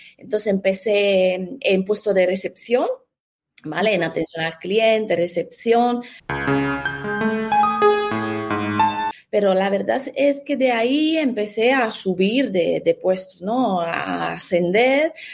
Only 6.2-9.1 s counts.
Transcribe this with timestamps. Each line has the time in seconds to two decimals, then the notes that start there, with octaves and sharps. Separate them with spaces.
6.29 C#2
6.47 C#3
6.85 G6
7.04 G#3
7.21 A3
7.52 G#5
7.63 D#6
7.82 G#4
8.11 A2
8.50 G#2
8.79 A5